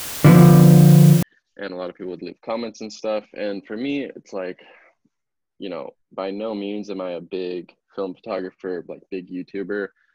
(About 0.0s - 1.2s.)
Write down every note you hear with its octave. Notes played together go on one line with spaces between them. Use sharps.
D3 F3 B3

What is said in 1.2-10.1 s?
and a lot of people would leave comments and stuff. And for me it's like you know by no means am i a big film photographer like big youtuber.